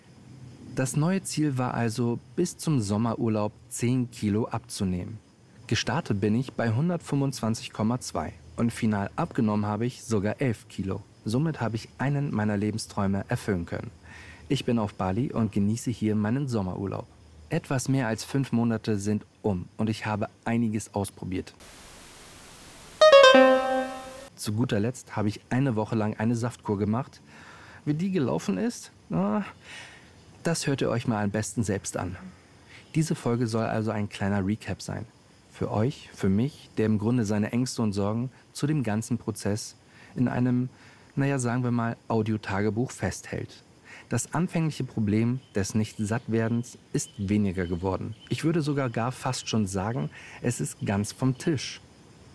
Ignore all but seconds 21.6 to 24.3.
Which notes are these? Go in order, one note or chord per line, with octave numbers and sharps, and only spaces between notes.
D#5
C#5
C5
C4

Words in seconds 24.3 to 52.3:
Zu guter Letzt habe ich eine Woche lang eine Saftkur gemacht. Wie die gelaufen ist, das hört ihr euch mal am besten selbst an. Diese Folge soll also ein kleiner Recap sein. Für euch, für mich, der im Grunde seine Ängste und Sorgen zu dem ganzen Prozess in einem, naja, sagen wir mal, Audiotagebuch festhält. Das anfängliche Problem des Nicht-Sattwerdens ist weniger geworden. Ich würde sogar gar fast schon sagen, es ist ganz vom Tisch.